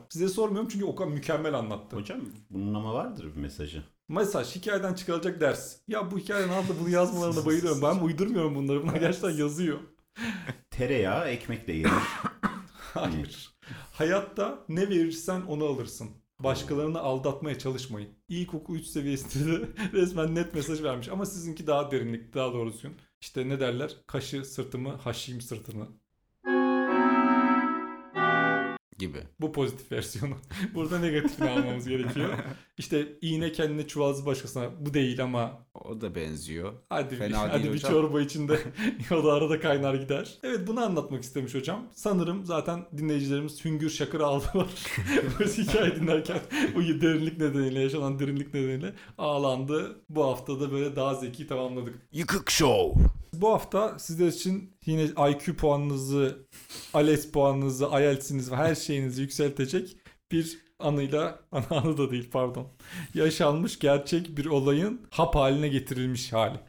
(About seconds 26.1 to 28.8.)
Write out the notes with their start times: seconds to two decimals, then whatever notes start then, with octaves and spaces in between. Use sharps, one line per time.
26.46 C4 F#4 G#5
26.88 F#3 B3 C4 D#4 E4
28.16 B2 E3 A#3 C#4 F#4 G4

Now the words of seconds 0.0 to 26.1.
Size sormuyorum çünkü o kadar mükemmel anlattı. Hocam bunun ama vardır bir mesajı. Mesaj hikayeden çıkarılacak ders. Ya bu hikaye ne yaptı bunu yazmalarına bayılıyorum. Ben uydurmuyorum bunları. Bunlar gerçekten yazıyor. Tereyağı ekmekle yenir. Hayır. Hayatta ne verirsen onu alırsın. Başkalarını aldatmaya çalışmayın. İlkokul 3 seviyesinde de resmen net mesaj vermiş. Ama sizinki daha derinlik, daha doğrusu. İşte ne derler? Kaşı sırtımı, haşim sırtını.